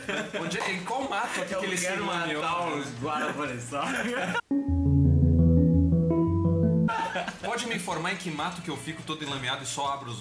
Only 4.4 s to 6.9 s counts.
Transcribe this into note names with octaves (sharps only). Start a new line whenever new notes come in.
C#4
E2
C#3
E2
E2
E3
C#4
E2
E3
E4
F#2
E3
A3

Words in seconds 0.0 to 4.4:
Onde é, em qual mato aqui Eu que ele se quero enlameou? matar uns guarda-florestal.